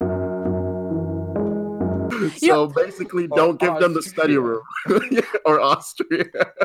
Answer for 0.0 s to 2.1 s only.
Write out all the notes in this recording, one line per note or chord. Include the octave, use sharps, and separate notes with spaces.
F#2
F#2
E3
G#3
F#2